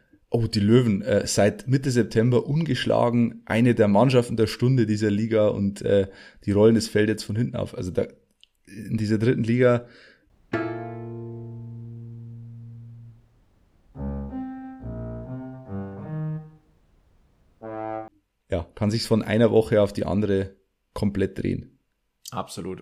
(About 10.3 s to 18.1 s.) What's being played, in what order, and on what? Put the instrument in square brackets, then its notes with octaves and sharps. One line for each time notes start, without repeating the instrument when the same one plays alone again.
[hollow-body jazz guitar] A#2 A#3 E4 F4 A4
[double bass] C#2
C4
A#1
C3
G2
D#3
[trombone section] A2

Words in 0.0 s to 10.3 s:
oh, die Löwen, äh, seit Mitte September ungeschlagen, eine der Mannschaften der Stunde dieser Liga und äh, die rollen das Feld jetzt von hinten auf. Also da, in dieser dritten Liga,